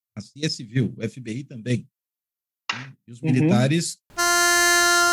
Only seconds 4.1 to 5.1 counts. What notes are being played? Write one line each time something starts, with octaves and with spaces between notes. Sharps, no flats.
F4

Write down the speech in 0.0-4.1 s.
A CIA civil, o FBI também. Né? E os uhum. militares